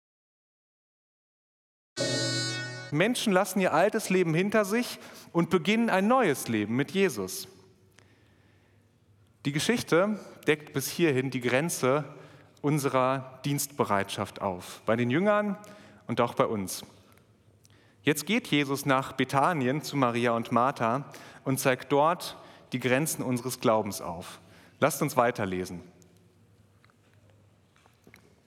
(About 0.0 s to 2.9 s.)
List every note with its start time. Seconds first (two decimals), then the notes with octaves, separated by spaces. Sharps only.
1.97 B2 E3 C#4 F#4